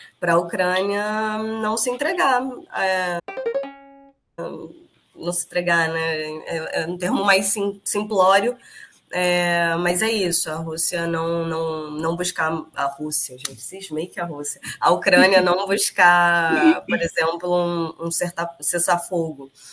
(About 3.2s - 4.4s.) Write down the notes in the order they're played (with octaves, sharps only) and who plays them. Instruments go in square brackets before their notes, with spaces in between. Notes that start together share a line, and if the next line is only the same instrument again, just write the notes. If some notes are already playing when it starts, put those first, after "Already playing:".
[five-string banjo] G4
C5
A#4
C#5
C#4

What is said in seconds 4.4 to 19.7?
não se entregar, né? É, é um termo mais sim, simplório, é, mas é isso, a Rússia não, não, não buscar. A Rússia, gente, cismei que a Rússia. A Ucrânia não buscar, por exemplo, um, um cessar-fogo